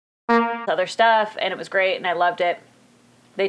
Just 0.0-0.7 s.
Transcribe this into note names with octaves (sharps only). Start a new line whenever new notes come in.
A#3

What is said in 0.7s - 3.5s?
other stuff, and it was great, and I loved it. They